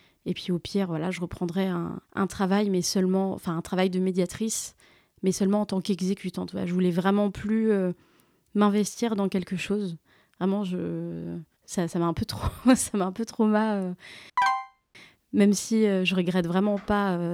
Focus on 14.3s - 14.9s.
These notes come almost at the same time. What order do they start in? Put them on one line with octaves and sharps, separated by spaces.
B5 G5 C6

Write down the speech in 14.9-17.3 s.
même si je regrette vraiment pas